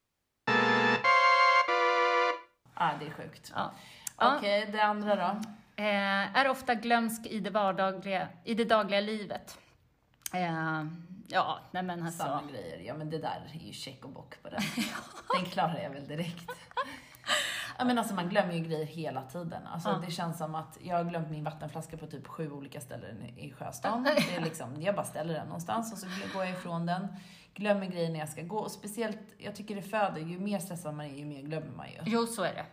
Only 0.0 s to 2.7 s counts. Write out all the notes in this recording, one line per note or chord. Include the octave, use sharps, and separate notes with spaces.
B2 G#3 A#3 A4 A5 E6
C5 C#5 F5 C6
F4 B4 D5